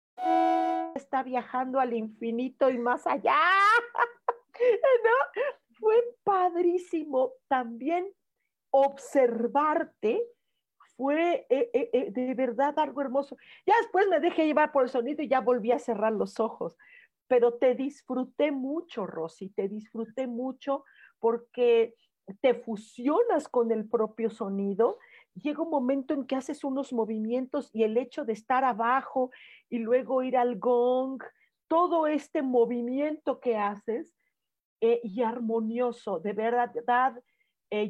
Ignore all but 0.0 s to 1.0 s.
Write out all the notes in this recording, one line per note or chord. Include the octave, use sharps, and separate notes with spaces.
E4 F#5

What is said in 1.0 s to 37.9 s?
está viajando al infinito y más allá. Fue padrísimo también observarte. Fue eh, eh, eh, de verdad algo hermoso. Ya después me dejé llevar por el sonido y ya volví a cerrar los ojos. Pero te disfruté mucho, Rosy, te disfruté mucho porque te fusionas con el propio sonido llega un momento en que haces unos movimientos y el hecho de estar abajo y luego ir al gong, todo este movimiento que haces eh, y armonioso, de verdad, eh,